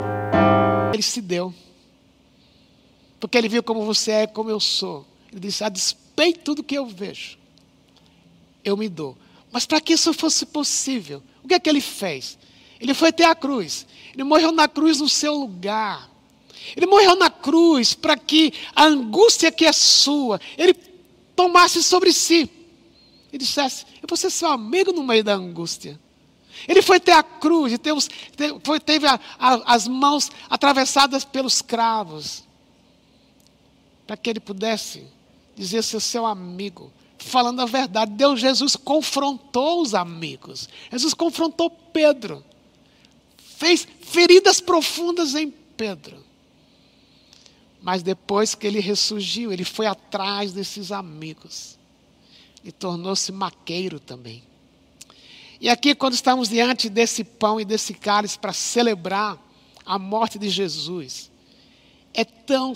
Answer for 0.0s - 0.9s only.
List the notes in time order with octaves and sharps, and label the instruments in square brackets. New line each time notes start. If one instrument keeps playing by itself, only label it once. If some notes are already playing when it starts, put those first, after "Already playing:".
Already playing: [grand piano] G#2 G3 C4
G#2 G3 C4 E4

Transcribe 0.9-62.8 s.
Ele se deu. Porque Ele viu como você é, como eu sou. Ele disse: a despeito do que eu vejo, eu me dou. Mas para que isso fosse possível, o que é que Ele fez? Ele foi até a cruz. Ele morreu na cruz no seu lugar. Ele morreu na cruz para que a angústia que é sua, Ele tomasse sobre si e dissesse: Eu vou ser seu amigo no meio da angústia. Ele foi até a cruz, e teve, foi, teve a, a, as mãos atravessadas pelos cravos, para que ele pudesse dizer ser seu amigo, falando a verdade. Deus, Jesus confrontou os amigos, Jesus confrontou Pedro, fez feridas profundas em Pedro. Mas depois que ele ressurgiu, ele foi atrás desses amigos e tornou-se maqueiro também. E aqui, quando estamos diante desse pão e desse cálice para celebrar a morte de Jesus, é tão